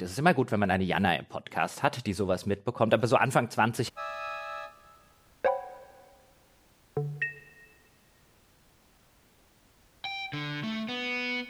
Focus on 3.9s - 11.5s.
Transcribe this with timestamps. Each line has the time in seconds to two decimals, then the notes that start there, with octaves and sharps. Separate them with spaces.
3.97 D5 E5 G#5 D#6 E6
5.45 C5 C#5 F#5 G5 B5
6.97 D3
7.22 A#6 E7
10.05 G5
10.33 D3
10.64 A3
10.89 B3